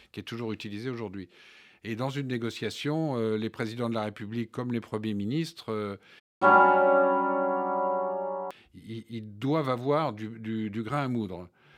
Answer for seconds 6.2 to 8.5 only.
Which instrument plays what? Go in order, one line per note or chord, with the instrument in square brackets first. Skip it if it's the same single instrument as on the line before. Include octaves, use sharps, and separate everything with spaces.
[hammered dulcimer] F#3 G3 C#4 D4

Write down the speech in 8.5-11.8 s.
ils, doivent avoir du, du, grain à moudre.